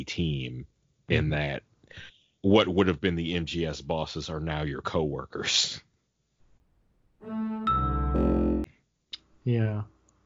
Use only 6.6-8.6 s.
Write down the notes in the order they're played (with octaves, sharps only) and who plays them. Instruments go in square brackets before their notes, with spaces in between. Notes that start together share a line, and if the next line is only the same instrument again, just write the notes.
[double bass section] A3
[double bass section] C2 D3 [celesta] E6
[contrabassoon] F1